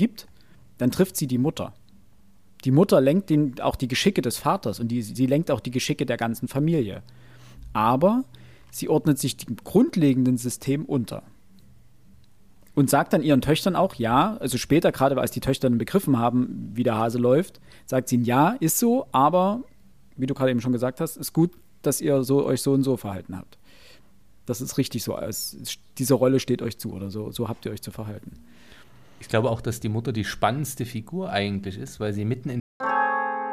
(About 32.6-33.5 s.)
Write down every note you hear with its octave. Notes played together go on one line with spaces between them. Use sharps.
A3 C4 G#4 C#5